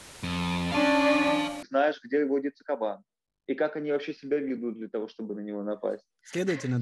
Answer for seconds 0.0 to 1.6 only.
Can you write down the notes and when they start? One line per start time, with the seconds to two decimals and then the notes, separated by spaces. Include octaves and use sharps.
0.23 F2
0.72 C#4 D4 D5 F5 A5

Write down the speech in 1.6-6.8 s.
знаешь, где водится кабан, и как они вообще себя ведут для того, чтобы на него напасть. Следовательно,